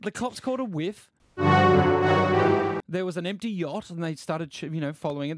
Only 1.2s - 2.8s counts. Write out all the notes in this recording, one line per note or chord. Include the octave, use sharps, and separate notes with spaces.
G2 D3 F3 F#4
F2 D3 F#3
G2 D#3 F#3 F#4
G#2 E3 G4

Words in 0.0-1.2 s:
the cops caught a whiff.